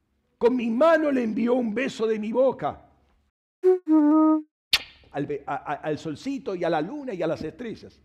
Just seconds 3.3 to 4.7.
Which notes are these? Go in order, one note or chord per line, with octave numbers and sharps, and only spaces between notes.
F#4
D#4
D4
D#4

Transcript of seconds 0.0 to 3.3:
con mi mano le envió un beso de mi boca